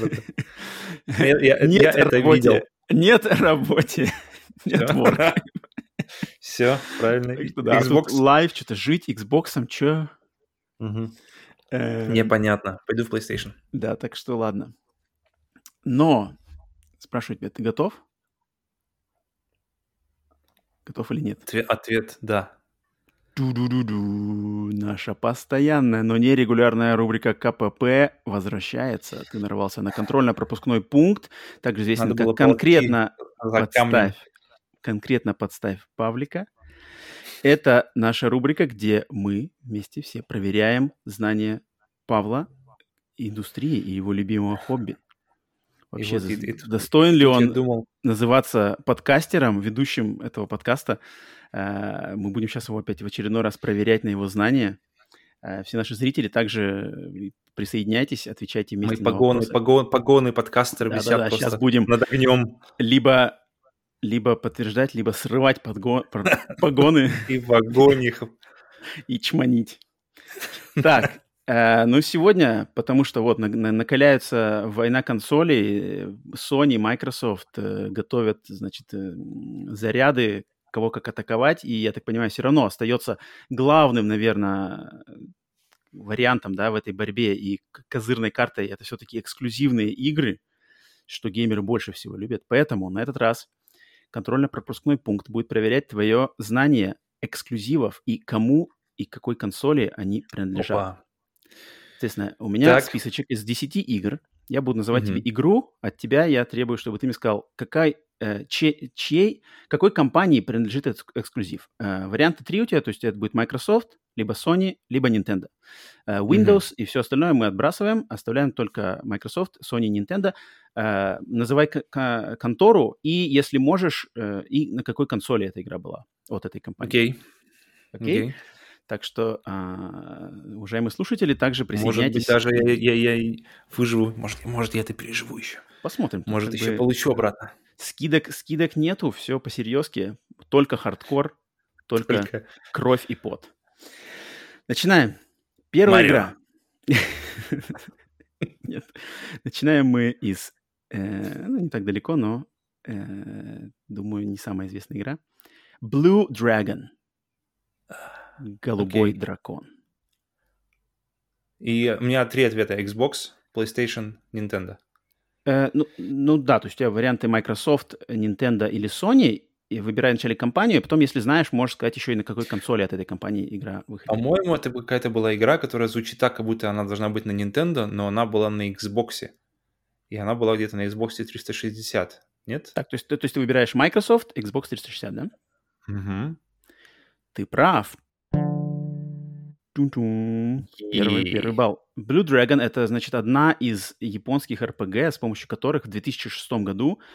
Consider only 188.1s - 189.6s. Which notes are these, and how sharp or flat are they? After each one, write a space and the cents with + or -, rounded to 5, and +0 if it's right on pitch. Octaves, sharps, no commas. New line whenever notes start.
D3 +0 F3 +0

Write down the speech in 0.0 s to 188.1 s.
Нет это видел. Нет работе. Network. Все, правильно. Xbox Live, что-то жить Xbox, что? Эм. Непонятно. Пойду в PlayStation. Да, так что ладно. Но, спрашиваю тебя, ты готов? Готов или нет? Ответ, да. Ду-ду-ду-ду. Наша постоянная, но нерегулярная рубрика КПП возвращается. Ты нарвался на контрольно-пропускной пункт, также известен Надо как конкретно подставь, конкретно подставь Павлика. Это наша рубрика, где мы вместе все проверяем знания Павла, индустрии и его любимого хобби. Вообще, вот, и, и, достоин ли он думал... называться подкастером, ведущим этого подкаста? Э, мы будем сейчас его опять в очередной раз проверять на его знания. Э, все наши зрители также присоединяйтесь, отвечайте вместе Мы погоны, вопросы. погоны, погоны подкастеры да, висят да, да, просто сейчас будем над огнем. Либо, либо подтверждать, либо срывать подго... погоны. И в их. И чманить. Так, Э, ну, сегодня, потому что вот на, на, накаляется война консолей, Sony, Microsoft э, готовят, значит, э, заряды, кого как атаковать, и, я так понимаю, все равно остается главным, наверное, вариантом, да, в этой борьбе и козырной картой это все-таки эксклюзивные игры, что геймеры больше всего любят. Поэтому на этот раз контрольно-пропускной пункт будет проверять твое знание эксклюзивов и кому и какой консоли они принадлежат. Опа. Соответственно, у меня так. списочек из 10 игр. Я буду называть mm-hmm. тебе игру, от тебя я требую, чтобы ты мне сказал, какая, э, чей, чей, какой компании принадлежит этот эксклюзив. Э, варианты три у тебя, то есть это будет Microsoft, либо Sony, либо Nintendo. Э, Windows mm-hmm. и все остальное мы отбрасываем, оставляем только Microsoft, Sony, Nintendo. Э, называй к- контору и, если можешь, э, и на какой консоли эта игра была от этой компании. Окей. Okay. Окей. Okay? Okay. Так что, а, уважаемые слушатели, также присоединяйтесь. Может быть, даже я, я, я выживу. Может, может, я это переживу еще. Посмотрим. Может, еще бы... получу обратно. Скидок, скидок нету, все по-серьезки. Только хардкор, только, только кровь и пот. Начинаем. Первая Марио. игра. Нет. Начинаем мы из... Э, ну, не так далеко, но, э, думаю, не самая известная игра. Blue Dragon. Голубой okay. дракон. И у меня три ответа. Xbox, PlayStation, Nintendo. Э, ну, ну да, то есть у тебя варианты Microsoft, Nintendo или Sony. И выбирай вначале компанию, а потом, если знаешь, можешь сказать еще и на какой консоли от этой компании игра выходит. По-моему, это какая-то была игра, которая звучит так, как будто она должна быть на Nintendo, но она была на Xbox. И она была где-то на Xbox 360. Нет? Так, то есть, то, то есть ты выбираешь Microsoft, Xbox 360, да? Угу. Ты прав.